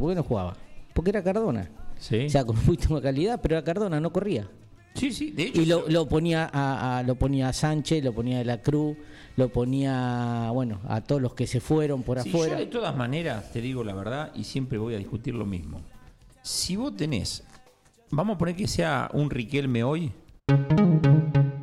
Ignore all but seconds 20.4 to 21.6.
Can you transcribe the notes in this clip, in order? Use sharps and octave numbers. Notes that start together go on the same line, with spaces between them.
C#3
D#3
G#3
F3
D#3
C#3
D#3
C#3